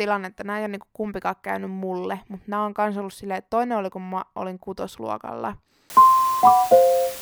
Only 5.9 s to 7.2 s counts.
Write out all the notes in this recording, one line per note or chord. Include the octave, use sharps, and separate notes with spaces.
C6
F#5 B5 D6
C5 F5